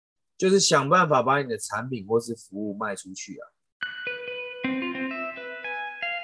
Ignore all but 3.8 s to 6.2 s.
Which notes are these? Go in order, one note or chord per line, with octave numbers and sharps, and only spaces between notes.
F#6
B4
B4
C4
F4
C4
E5
B4
G#5
F5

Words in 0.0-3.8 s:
就是想办法把你的产品或是服务卖出去啊，